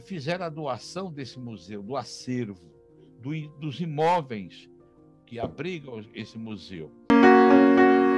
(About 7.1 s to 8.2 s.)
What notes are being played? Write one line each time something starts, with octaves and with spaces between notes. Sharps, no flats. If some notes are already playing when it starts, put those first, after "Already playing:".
Already playing: A#3 C#4
F#4
C#4
F#4